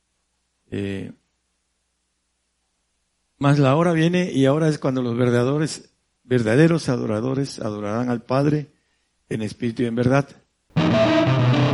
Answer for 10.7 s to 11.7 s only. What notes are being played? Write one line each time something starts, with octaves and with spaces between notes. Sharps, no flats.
E2 D#4
A#2 E5
D#4 E4
C3
B2
C3 D4